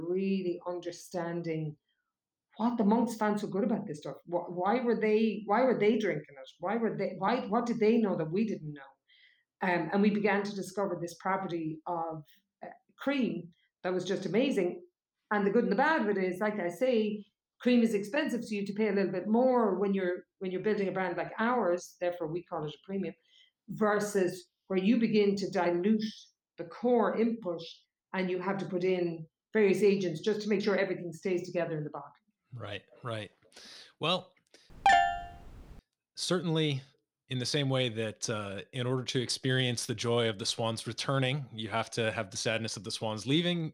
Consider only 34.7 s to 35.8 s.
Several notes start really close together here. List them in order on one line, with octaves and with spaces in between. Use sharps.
G5 A6 F5